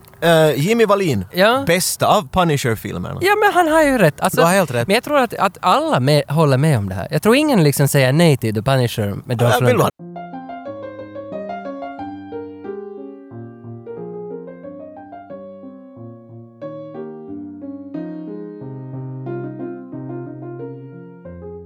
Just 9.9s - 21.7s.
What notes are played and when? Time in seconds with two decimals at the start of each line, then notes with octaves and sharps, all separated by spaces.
9.99 F3
10.16 F5
10.33 C4 G5
10.49 F5
10.65 G#2 C#5
10.83 C5
10.99 G#2 C5
11.15 C#5
11.32 G3 D#5
11.49 F5
11.65 C#4 C#5
11.82 F5
11.98 G2 G5
12.31 G2 A#4
12.64 G#3 G4
12.97 C#4
13.31 A#2
13.64 A#2
13.86 A#4
13.97 F3 G#4
14.13 G#4
14.30 C4 A#4
14.47 C5
14.63 G2 C#5
14.80 D#5
14.96 G2 G5
15.12 F5
15.30 G3 C#5
15.63 C4
15.96 A#2
16.29 A#2
16.61 D#3 C#5
16.94 A#3 G4
17.28 G2
17.62 C#4
17.94 F3 D#4
18.27 G#3
18.61 C3
18.93 C3
19.26 G3 F4
19.43 D#4
19.59 C4 F4
19.92 C3 D#4
20.09 F4
20.26 C3 D#4
20.42 F4
20.59 C#3 A#4
20.92 F3
21.24 F2 C5
21.42 G#4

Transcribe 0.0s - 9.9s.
eh, Jimmy Wallin. Ja. Bästa av Punisher-filmerna. Ja, men han har ju rätt. Alltså, Du har helt rätt. Men jag tror att, att alla med, håller med om det här. Jag tror ingen liksom säger nej till The Punisher med Dolph Ja, vill du ha